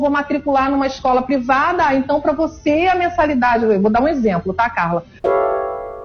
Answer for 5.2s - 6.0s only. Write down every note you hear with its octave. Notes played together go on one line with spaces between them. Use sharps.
G4 A4 B4 C#5 E5 F5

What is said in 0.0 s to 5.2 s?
vou matricular numa escola privada, ah, então para você a mensalidade, vou dar um exemplo, tá, Carla?